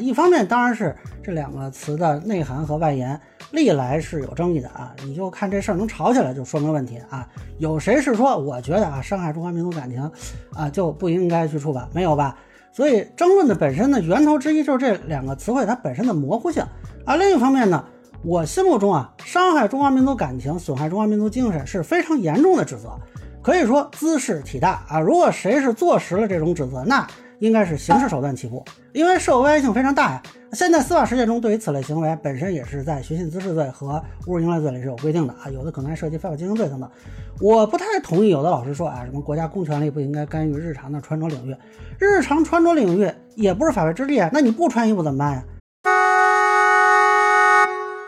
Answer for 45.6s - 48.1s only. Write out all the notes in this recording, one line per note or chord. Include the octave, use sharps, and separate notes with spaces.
F#4 G#4 F#5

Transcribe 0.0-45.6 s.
一方面当然是这两个词的内涵和外延历来是有争议的啊，你就看这事儿能吵起来就说明问题啊。有谁是说我觉得啊伤害中华民族感情啊就不应该去处罚？没有吧？所以争论的本身的源头之一就是这两个词汇它本身的模糊性啊。另一方面呢，我心目中啊伤害中华民族感情、损害中华民族精神是非常严重的指责，可以说滋事体大啊。如果谁是坐实了这种指责，那。应该是刑事手段起步，因为社会危害性非常大呀。现在司法实践中对于此类行为本身也是在寻衅滋事罪和侮辱营业罪里是有规定的啊，有的可能还涉及非法经营罪等等。我不太同意有的老师说啊，什么国家公权力不应该干预日常的穿着领域，日常穿着领域也不是法外之地啊。那你不穿衣服怎么办呀？